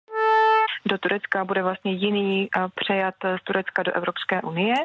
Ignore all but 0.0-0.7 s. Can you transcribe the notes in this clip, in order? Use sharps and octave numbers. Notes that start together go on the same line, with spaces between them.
A4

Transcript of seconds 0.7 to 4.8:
do Turecka, bude vlastně jiný přejat z Turecka do Evropské unie.